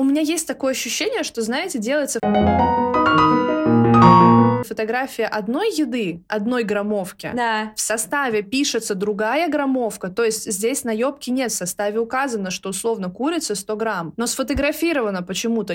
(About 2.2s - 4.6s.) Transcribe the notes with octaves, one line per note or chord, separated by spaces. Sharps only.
G#3 D#5 F#5
D#5 F#5
F2
F5 G#5
B3 F#5 A#5
B3
D#4 B5 D#6
C#6 F6
D#3
B5 D#6
B3
D#4
A#2
A#2
D#6
F3 A#5 C#6
A#2
B3